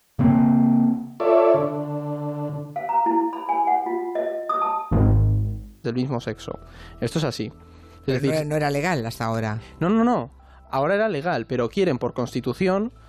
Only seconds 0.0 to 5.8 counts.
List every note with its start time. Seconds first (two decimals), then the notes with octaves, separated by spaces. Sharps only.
0.19 C#3 A#3 C4
1.20 F4 A4 C#5 D5 E5
1.54 D3
2.76 F5
2.89 A#5
3.06 E4
3.33 B5
3.49 G#5
3.67 F#5
3.86 F4
4.15 D#5
4.49 D#6
4.62 A5
4.91 G#1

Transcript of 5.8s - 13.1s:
del mismo sexo. Esto es así. Es Pero decir, no era legal hasta ahora. no, no, no. Ahora era legal, pero quieren por constitución